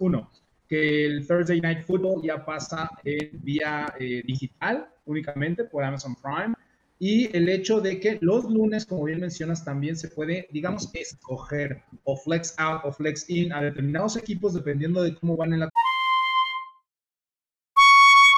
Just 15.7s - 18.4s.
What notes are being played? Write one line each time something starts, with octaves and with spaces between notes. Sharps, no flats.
A#5
C6
C#6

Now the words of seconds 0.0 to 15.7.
Uno, que el Thursday Night Football ya pasa en vía eh, digital únicamente por Amazon Prime y el hecho de que los lunes, como bien mencionas, también se puede, digamos, escoger o flex out o flex in a determinados equipos dependiendo de cómo van en la